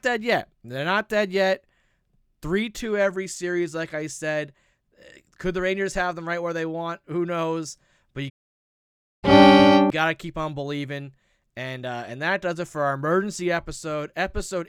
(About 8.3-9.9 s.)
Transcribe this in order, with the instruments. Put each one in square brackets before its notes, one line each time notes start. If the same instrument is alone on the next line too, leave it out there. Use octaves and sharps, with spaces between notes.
[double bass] G3 D4 [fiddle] C#4 G5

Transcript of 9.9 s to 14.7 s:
got to keep on believing. And uh, and that does it for our emergency episode, episode